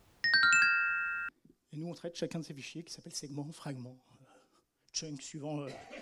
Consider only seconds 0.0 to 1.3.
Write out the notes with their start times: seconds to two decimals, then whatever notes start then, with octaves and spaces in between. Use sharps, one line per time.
0.24 A#6
0.34 G6
0.43 F6
0.53 E7
0.62 G#6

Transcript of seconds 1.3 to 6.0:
Et nous, on traite chacun de ces fichiers qui s'appelle segment, fragment, euh, chunk, suivant, euh,